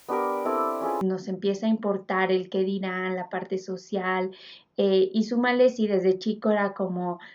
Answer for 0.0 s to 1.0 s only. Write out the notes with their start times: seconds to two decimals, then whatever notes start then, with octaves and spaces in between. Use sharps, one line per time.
0.09 B3 D4 G4 A#4
0.45 C4 E4 A4 D5
0.81 C#4 F4 G#4 B4